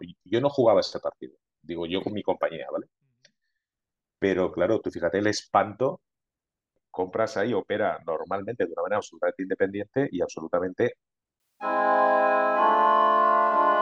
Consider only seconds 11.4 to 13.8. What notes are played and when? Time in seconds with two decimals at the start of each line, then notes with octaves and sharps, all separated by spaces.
11.61 G#3 C4 E4 G#5
12.55 A3 D4 F4 B5
13.50 G#3 D4 F4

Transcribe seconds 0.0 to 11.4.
Yo no jugaba ese partido. Digo, yo con mi compañía, ¿vale? Pero claro, tú fíjate el espanto. Compras ahí, opera normalmente de una manera absolutamente independiente y absolutamente,